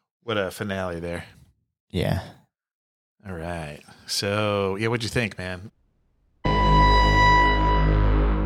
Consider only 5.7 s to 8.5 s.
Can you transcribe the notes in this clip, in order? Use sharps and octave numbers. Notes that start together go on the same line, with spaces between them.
G#1 B5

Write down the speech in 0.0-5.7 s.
what a finale there. Yeah. All right. So yeah, what'd you think, man?